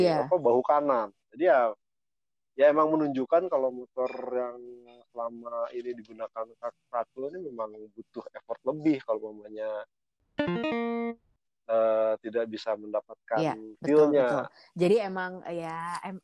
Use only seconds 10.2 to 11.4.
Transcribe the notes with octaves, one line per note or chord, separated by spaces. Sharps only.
D4
F3
A#3
D#4
A#3